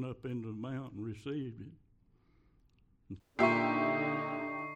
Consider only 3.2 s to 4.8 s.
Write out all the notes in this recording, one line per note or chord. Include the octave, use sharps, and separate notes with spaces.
A#2 D3 D#4 G4 E5 C#6 C7